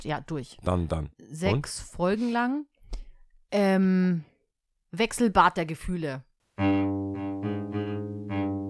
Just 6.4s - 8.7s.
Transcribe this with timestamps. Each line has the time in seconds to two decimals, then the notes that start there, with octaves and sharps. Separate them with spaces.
6.58 G2
7.15 G2
7.43 G#2
7.72 G#2
8.29 G2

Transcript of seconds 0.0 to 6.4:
Ja, durch. Dann, dann. Sechs Folgen lang. Ähm, Wechselbad der Gefühle.